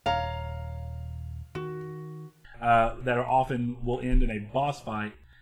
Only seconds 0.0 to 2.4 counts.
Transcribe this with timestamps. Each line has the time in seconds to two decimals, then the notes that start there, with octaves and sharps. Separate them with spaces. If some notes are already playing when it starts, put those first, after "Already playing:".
0.06 D#1 C#5 F5 A#5
1.55 D#3 F#4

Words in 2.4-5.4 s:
uh, that are often will end in a boss fight.